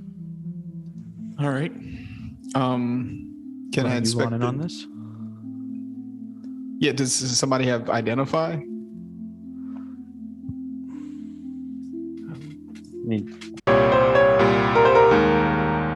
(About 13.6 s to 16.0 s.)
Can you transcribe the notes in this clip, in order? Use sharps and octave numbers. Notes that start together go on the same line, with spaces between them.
C2 A#2 G3 C#5
C5
C#5
C2 A#2 G3
A#4
C5
A#4
D#2 D#3 G#3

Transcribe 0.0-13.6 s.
All right. Um, can Wanna I move inspect on in the- on this Yeah, does, does somebody have identify? I mean,